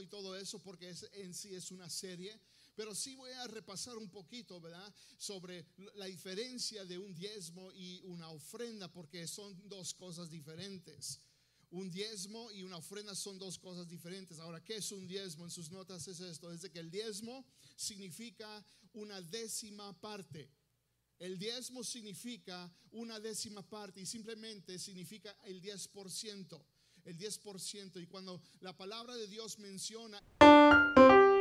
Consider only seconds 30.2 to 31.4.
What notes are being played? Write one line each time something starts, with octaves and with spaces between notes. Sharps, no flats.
D4
F6
C4
G4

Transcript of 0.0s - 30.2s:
y todo eso, porque en sí es una serie. Pero sí voy a repasar un poquito, ¿verdad? Sobre la diferencia de un diezmo y una ofrenda, porque son dos cosas diferentes. Un diezmo y una ofrenda son dos cosas diferentes. Ahora, ¿qué es un diezmo? En sus notas es esto, es de que el diezmo significa una décima parte. El diezmo significa una décima parte y simplemente significa el 10%. el 10%. Y cuando la palabra de Dios menciona